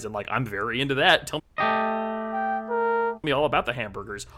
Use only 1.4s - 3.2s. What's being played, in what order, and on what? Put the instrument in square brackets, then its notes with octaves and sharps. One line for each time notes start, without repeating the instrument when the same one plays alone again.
[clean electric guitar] A3 G4 D#5
[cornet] G5
A#4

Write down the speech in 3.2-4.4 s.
me all about the hamburgers.